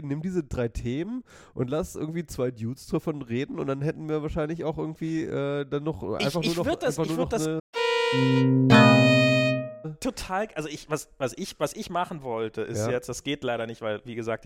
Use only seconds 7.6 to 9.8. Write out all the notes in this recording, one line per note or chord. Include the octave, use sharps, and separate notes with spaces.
A#4 B4
C3
A#2 A3 B3 D#5